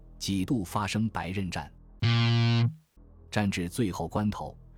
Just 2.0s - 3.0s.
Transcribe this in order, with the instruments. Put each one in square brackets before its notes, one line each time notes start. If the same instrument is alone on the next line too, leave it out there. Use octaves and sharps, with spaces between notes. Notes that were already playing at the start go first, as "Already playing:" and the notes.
[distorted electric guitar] A#2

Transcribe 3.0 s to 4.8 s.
战至最后关头，